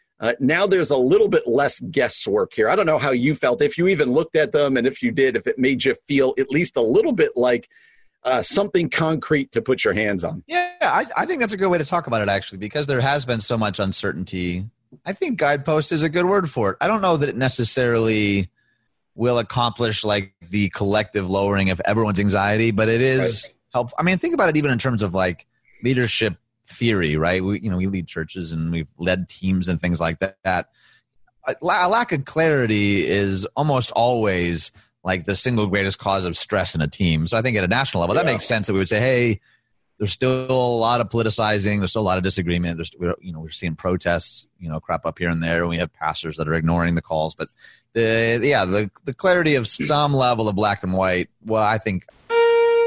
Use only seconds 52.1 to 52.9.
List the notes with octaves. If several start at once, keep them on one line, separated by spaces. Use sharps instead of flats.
A#4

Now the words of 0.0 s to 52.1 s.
uh, now there's a little bit less guesswork here. I don't know how you felt, if you even looked at them, and if you did, if it made you feel at least a little bit like uh, something concrete to put your hands on. Yeah, I, I think that's a good way to talk about it, actually, because there has been so much uncertainty. I think guidepost is a good word for it. I don't know that it necessarily will accomplish like the collective lowering of everyone's anxiety, but it is right. helpful. I mean, think about it even in terms of like leadership theory, right? We, you know, we lead churches and we've led teams and things like that. A lack of clarity is almost always like the single greatest cause of stress in a team. So I think at a national level, that makes sense that we would say, hey, there's still a lot of politicizing. There's still a lot of disagreement. There's, you know, we're seeing protests, you know, crop up here and there. And we have pastors that are ignoring the calls. But the, yeah, the, the clarity of some level of black and white, well, I think,